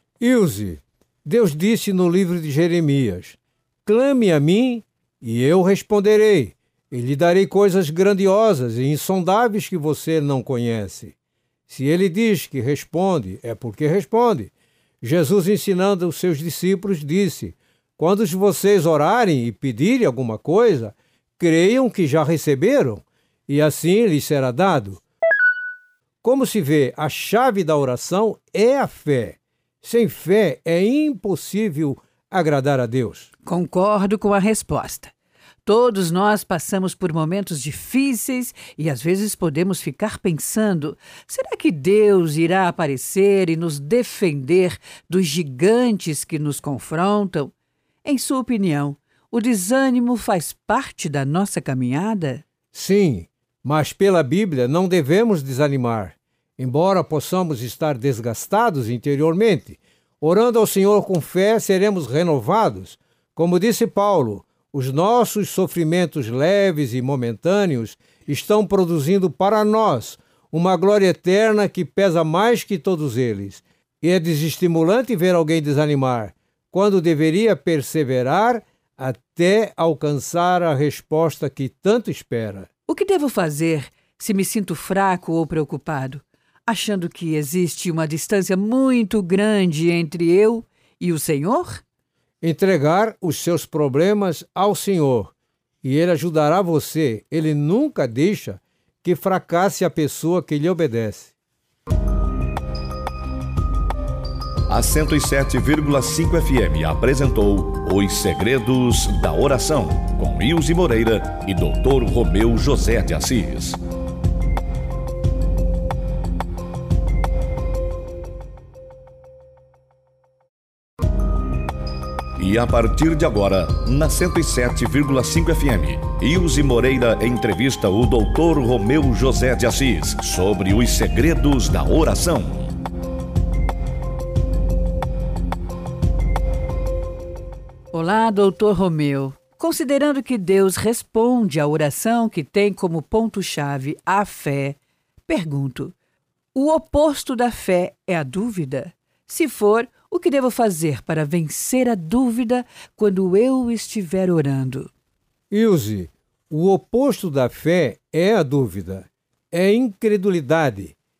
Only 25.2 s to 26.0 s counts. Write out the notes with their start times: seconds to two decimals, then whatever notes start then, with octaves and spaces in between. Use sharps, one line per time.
25.22 E5
25.31 G#6
25.39 F#6